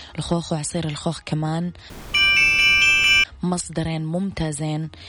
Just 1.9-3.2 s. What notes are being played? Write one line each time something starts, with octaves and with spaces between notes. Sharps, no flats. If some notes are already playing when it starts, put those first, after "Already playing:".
D6 G6 D7 F#7
C#7 E7
D7 F#7
E7 G7
D6 G6 D7 F#7